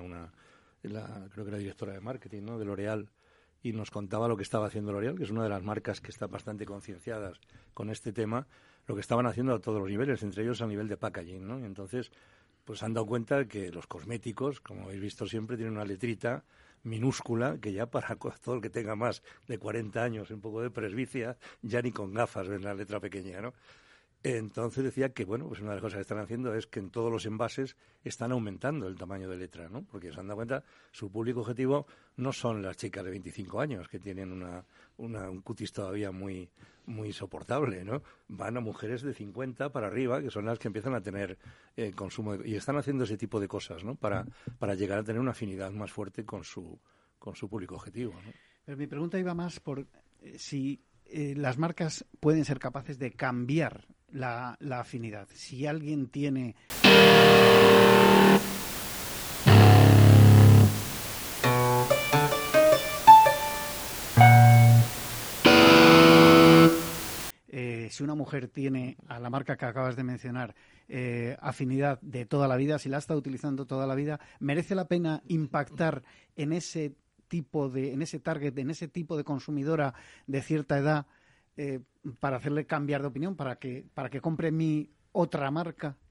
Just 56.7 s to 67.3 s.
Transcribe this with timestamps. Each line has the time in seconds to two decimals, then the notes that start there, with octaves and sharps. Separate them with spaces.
56.85 G3 A#3
59.47 C#2 G#2
61.44 B2
61.90 D5
62.13 D3
62.31 D5
62.54 D#4
62.72 D5
63.07 A5
63.26 D5
64.17 A#2 F#5
65.46 E4 B4 D5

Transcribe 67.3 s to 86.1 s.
eh, si una mujer tiene a la marca que acabas de mencionar eh, afinidad de toda la vida, si la está utilizando toda la vida, merece la pena impactar en ese tipo de, en ese target, en ese tipo de consumidora de cierta edad para hacerle cambiar de opinión, para que, para que compre mi otra marca.